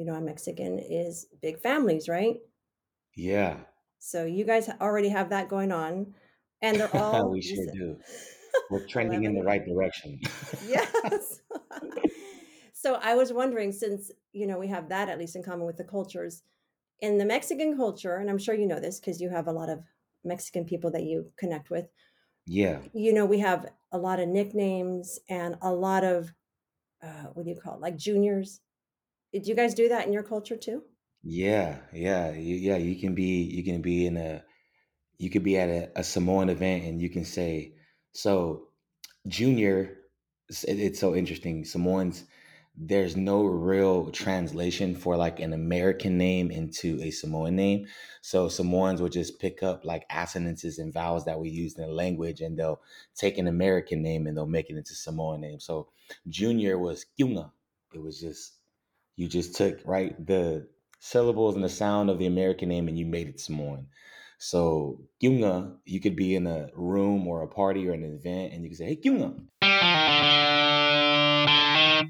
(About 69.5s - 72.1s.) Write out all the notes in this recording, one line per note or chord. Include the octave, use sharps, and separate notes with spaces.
G3
F3
D#3
D3
D3
D3
D#3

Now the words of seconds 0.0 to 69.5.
know, I'm Mexican, is big families, right? Yeah, So, you guys already have that going on, and they're all we sure do. We're trending in the right direction. yes. so I was wondering, since you know we have that at least in common with the cultures, in the Mexican culture, and I'm sure you know this because you have a lot of Mexican people that you connect with. Yeah, You know, we have a lot of nicknames and a lot of uh, what do you call it, like juniors. Did you guys do that in your culture too? yeah, yeah, you, yeah. You can be you can be in a you could be at a, a Samoan event and you can say so junior. It's, it's so interesting. Samoans, there's no real translation for like an American name into a Samoan name. So Samoans will just pick up like assonances and vowels that we use in the language, and they'll take an American name and they'll make it into Samoan name. So junior was Kyunga. It was just you just took right the syllables and the sound of the American name and you made it Samoan. So Kyunga, you could be in a room or a party or an event and you could say, hey Kyunga,